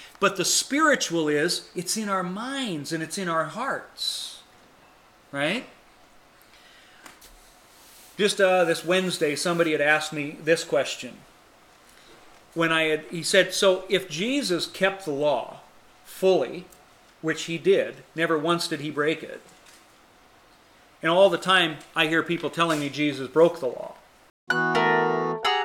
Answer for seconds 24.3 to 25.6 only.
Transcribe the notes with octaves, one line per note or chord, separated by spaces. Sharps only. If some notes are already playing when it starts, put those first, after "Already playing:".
E3 B3 F#4 F#6
A3 A#4
G4 G#4 F#5 A#5 E6